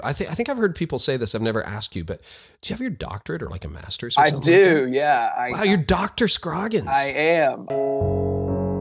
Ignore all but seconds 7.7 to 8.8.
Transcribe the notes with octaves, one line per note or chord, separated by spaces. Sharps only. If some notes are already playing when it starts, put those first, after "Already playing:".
Already playing: C#3 E5
F#1
F#2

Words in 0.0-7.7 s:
I think I think I've heard people say this. I've never asked you, but do you have your doctorate or like a master's? Or I something like do. yeah. I. Wow, you're Doctor Scroggins. I am.